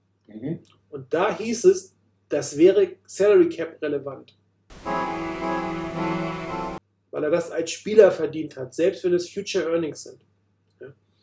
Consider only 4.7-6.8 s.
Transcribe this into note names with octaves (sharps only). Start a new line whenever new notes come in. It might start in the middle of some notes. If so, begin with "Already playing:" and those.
E3 F#3 C4 E4 G#4 C#5
C4 E4 G#4 C#5
E3 F#3 C4 F4 A4
C4 F4 A4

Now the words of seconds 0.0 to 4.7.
Mhm. Und da hieß es, das wäre Salary Cap relevant,